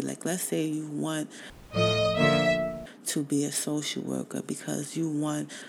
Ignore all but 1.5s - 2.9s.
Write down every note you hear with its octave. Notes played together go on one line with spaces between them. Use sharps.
A2 F3 A3 D#5
D3 F3 A#3 E5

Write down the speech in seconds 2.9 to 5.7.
to be a social worker because you want